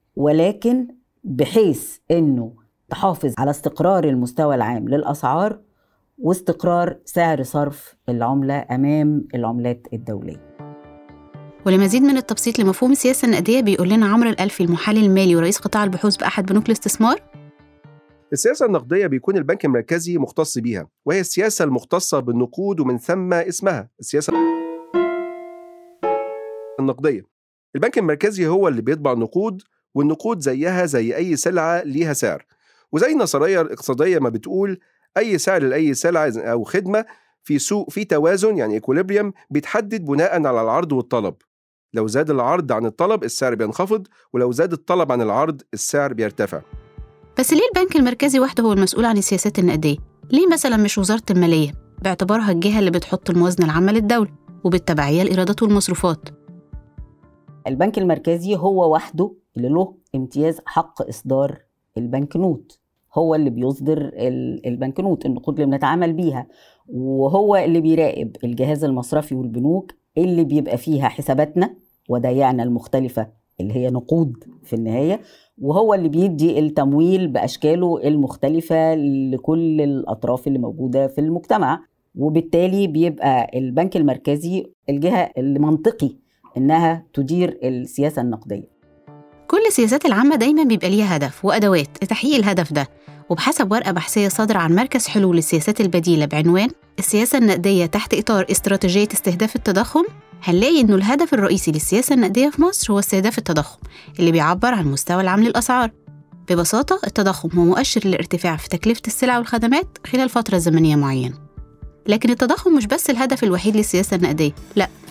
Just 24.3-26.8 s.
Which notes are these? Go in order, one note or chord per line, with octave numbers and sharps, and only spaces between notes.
E4 A#4 B4 A#5
F4 E5
A4 C#5 G#5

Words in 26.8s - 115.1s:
النقدية. البنك المركزي هو اللي بيطبع نقود والنقود زيها زي أي سلعة ليها سعر. وزي النظرية الاقتصادية ما بتقول أي سعر لأي سلعة أو خدمة في سوق في توازن يعني ايكوليبريم بيتحدد بناء على العرض والطلب. لو زاد العرض عن الطلب السعر بينخفض ولو زاد الطلب عن العرض السعر بيرتفع. بس ليه البنك المركزي وحده هو المسؤول عن السياسات النقدية؟ ليه مثلا مش وزارة المالية؟ باعتبارها الجهة اللي بتحط الموازنة العامة للدولة وبالتبعية الإيرادات والمصروفات. البنك المركزي هو وحده اللي له امتياز حق إصدار البنك نوت. هو اللي بيصدر البنك نوت النقود اللي بنتعامل بيها. وهو اللي بيراقب الجهاز المصرفي والبنوك اللي بيبقى فيها حساباتنا ودايعنا المختلفة اللي هي نقود في النهاية وهو اللي بيدي التمويل بأشكاله المختلفة لكل الأطراف اللي موجودة في المجتمع. وبالتالي بيبقى البنك المركزي الجهة اللي منطقي إنها تدير السياسة النقدية. كل السياسات العامة دايما بيبقى ليها هدف وأدوات لتحقيق الهدف ده. وبحسب ورقة بحثية صادرة عن مركز حلول السياسات البديلة بعنوان السياسة النقدية تحت إطار استراتيجية استهداف التضخم هنلاقي إنه الهدف الرئيسي للسياسة النقدية في مصر هو استهداف التضخم اللي بيعبر عن المستوى العام للأسعار ببساطة التضخم هو مؤشر للارتفاع في تكلفة السلع والخدمات خلال فترة زمنية معينة. لكن التضخم مش بس الهدف الوحيد للسياسة النقدية لا